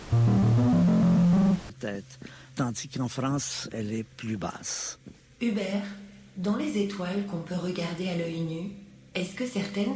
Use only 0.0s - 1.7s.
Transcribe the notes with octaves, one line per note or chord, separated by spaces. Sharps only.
A#2
G3
A#2
B3
F3
A3
F3
F3
G3